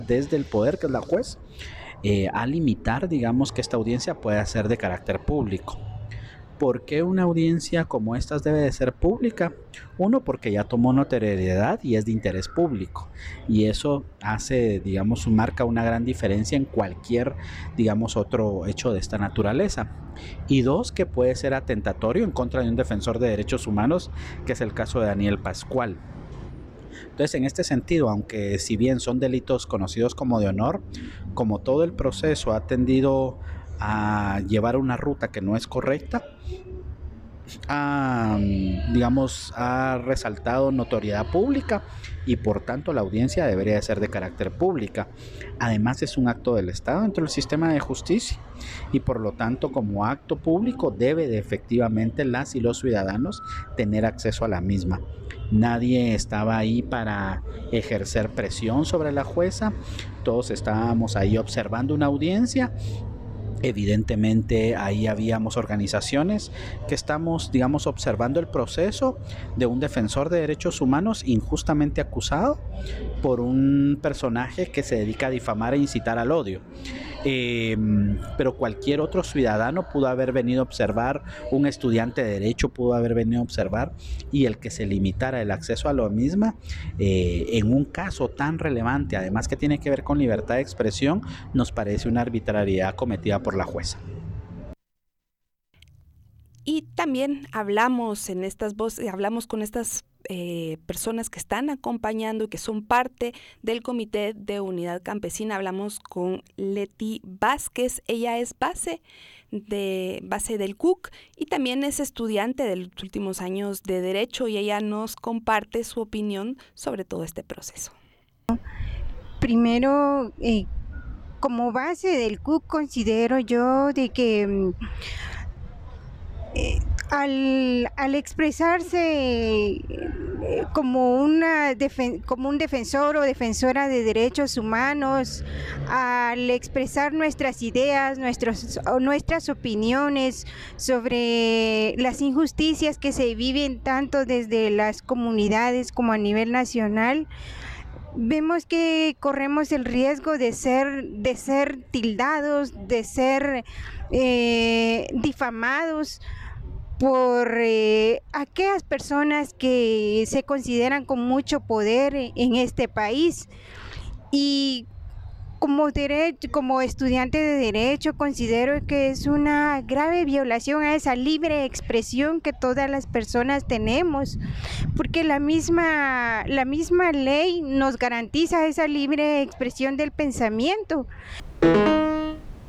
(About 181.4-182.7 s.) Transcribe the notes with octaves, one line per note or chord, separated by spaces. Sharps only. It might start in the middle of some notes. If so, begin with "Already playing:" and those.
E3
G#3
D#4